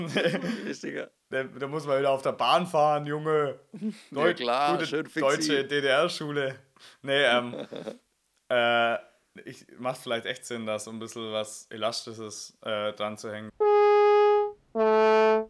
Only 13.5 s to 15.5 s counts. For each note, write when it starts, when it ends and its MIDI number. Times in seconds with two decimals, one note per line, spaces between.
13.62 14.47 68
14.76 15.37 57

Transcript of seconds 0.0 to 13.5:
Richtiger. Da, da muss man wieder auf der Bahn fahren, Junge. Deu ja, klar, gute schön deutsche DDR-Schule. Nee, ähm, äh, ich, macht vielleicht echt Sinn, da so ein bisschen was Elastisches äh, dran zu hängen,